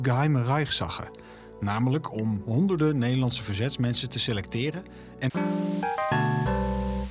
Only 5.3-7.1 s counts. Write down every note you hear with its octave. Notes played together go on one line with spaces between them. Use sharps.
F3 G3 D4
A#4 G5 G#5
D#5 G5 C6
B2 D3 A3 F#4 A5 G#6
B1 G3 B4 C5 A5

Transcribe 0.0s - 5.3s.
geheime Reichssache. Namelijk om honderden Nederlandse verzetsmensen te selecteren en